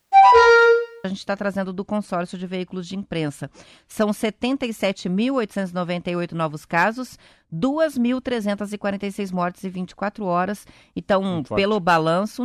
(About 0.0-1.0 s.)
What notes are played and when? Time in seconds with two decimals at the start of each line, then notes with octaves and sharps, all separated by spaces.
0.13 G5
0.23 B5
0.34 A#4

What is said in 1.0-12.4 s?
a gente está trazendo do consórcio de veículos de imprensa. São 77.898 novos casos, 2.346 mortes em 24 horas. Então, Muito forte. pelo balanço,